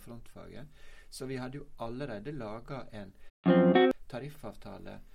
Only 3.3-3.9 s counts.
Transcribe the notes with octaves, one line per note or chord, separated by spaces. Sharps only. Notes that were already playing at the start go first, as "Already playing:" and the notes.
F#2 F3 C4
C4 F#4